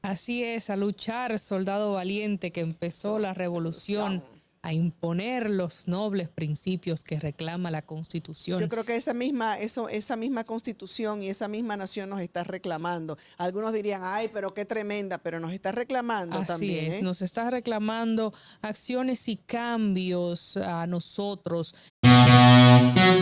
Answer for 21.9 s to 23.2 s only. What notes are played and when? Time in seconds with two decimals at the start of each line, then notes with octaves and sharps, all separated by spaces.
22.04 B2
22.26 B2
22.96 F#3